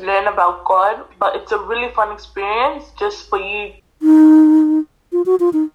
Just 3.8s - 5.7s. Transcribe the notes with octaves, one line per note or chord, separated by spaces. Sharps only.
D#4
F4
F#4
F4
D#4